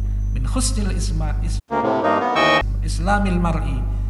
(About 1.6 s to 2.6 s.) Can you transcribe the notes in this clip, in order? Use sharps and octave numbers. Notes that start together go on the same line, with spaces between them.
D2 A#3
A2 C3
G2 A#3 D#4
B3
D#2 E3 D#5 G5 C#6 E6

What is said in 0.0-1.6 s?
min husnil isma,